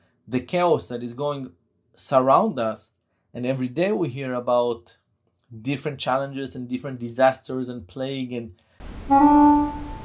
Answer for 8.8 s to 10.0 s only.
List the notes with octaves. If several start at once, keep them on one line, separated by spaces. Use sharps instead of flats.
C#4
D4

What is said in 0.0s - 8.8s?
the chaos that is going surround us and every day we hear about different challenges and different disasters and plague and